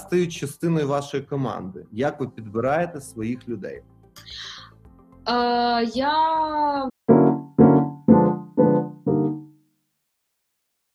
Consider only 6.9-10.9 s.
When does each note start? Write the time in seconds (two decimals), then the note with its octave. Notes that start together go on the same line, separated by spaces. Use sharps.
7.08 D3 F#3 A#3 C#4 E4
7.58 D3 F#3 A#3 C#4 E4
8.08 D3 F3 G#3 B3 D4
8.57 D3 F3 G#3 B3 D4
9.06 D3 G3 A#3 D#4